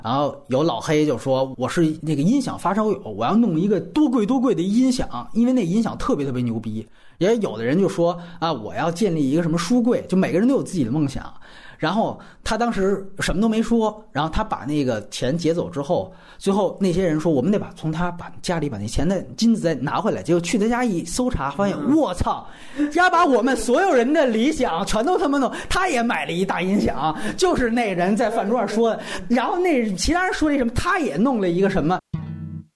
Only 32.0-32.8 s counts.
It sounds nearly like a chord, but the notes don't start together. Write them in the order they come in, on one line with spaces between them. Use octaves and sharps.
D#3 F#2 A3 E3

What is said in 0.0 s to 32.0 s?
然后有老黑就说：“我是那个音响发烧友，我要弄一个多贵多贵的音响，因为那音响特别特别牛逼。”也有的人就说：“啊，我要建立一个什么书柜。”就每个人都有自己的梦想。然后他当时什么都没说，然后他把那个钱劫走之后，最后那些人说我们得把从他把家里把那钱的金子再拿回来。结果去他家一搜查，发现我操，家把我们所有人的理想全都他妈弄。他也买了一大音响，就是那人在饭桌上说的。然后那其他人说那什么，他也弄了一个什么。